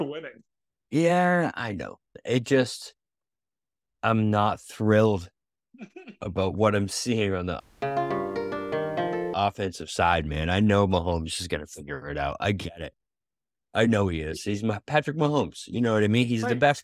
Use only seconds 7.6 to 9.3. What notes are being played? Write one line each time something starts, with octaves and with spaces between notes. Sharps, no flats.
C#3
F4
G2
A#4
D4
D#3
F3
A4